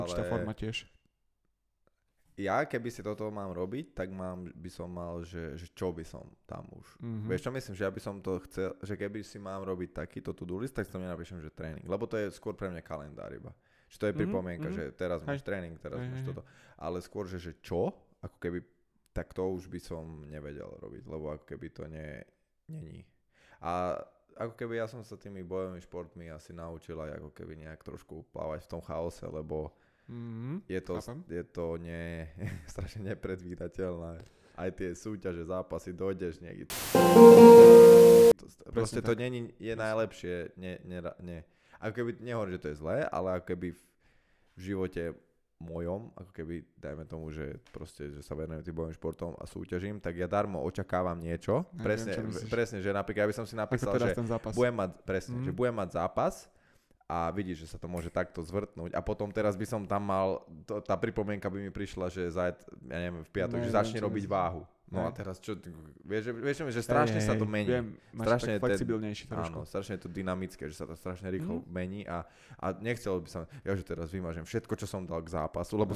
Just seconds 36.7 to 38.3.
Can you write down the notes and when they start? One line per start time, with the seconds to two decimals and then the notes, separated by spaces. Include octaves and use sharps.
36.95 G2 F3 C4 C5
37.15 A#3 A#4
37.31 C5
37.37 A#3 A#4
37.58 G2 F3